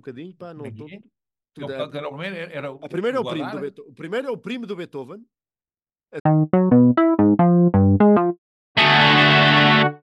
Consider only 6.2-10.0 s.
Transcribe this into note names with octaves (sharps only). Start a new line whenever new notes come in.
D#3
F#3
B2
E4
G#2
F3
G2
G#3
F3
D3 A3 F#4 G#4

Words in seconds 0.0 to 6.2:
bocadinho, pá, não é estou. que Era, o- era o primeiro, era o, A primeira é o primo do Beethoven. O primeiro é o primo do Beethoven. A